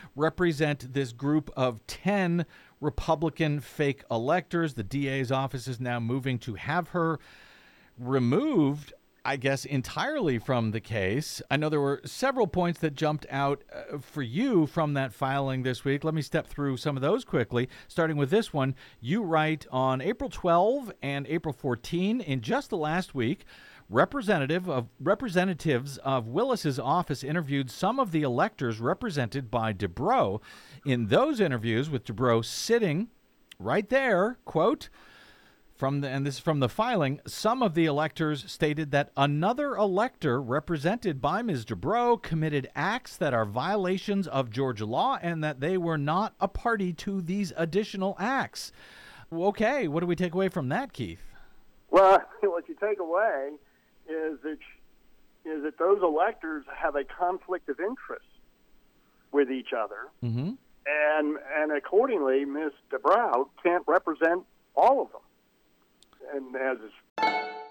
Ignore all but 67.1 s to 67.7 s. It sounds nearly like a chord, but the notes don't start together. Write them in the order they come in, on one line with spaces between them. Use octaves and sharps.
A5 A4 F#5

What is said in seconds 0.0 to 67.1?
represent this group of 10 Republican fake electors. The DA's office is now moving to have her removed, I guess, entirely from the case. I know there were several points that jumped out uh, for you from that filing this week. Let me step through some of those quickly, starting with this one. You write on April 12 and April 14, in just the last week, representative of representatives of Willis's office interviewed some of the electors represented by DeBrow. In those interviews with DeBrow sitting right there, quote, from the, and this is from the filing, some of the electors stated that another elector represented by Ms. DeBrow committed acts that are violations of Georgia law and that they were not a party to these additional acts. Okay, what do we take away from that, Keith? Well, what you take away is that is that those electors have a conflict of interest with each other, Mm-hmm. and and accordingly, Ms. DeBrow can't represent all of them. And as is